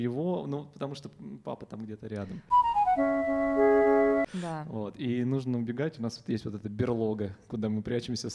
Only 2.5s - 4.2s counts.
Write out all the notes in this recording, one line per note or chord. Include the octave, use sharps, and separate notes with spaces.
B5
A#5
G#5
F#5
C#4 E5
C#4
G#4
C#4